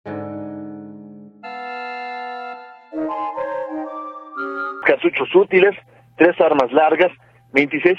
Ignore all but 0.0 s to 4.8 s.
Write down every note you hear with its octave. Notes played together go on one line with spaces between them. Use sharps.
G#2 D3 G#3
B3 F5 A5 E6 F6
D#4 A#4 C#5 E5
G#5 A5 C6
C5 C#5 A#5
D#4 G5
D6
C#4 G4 D#6 F6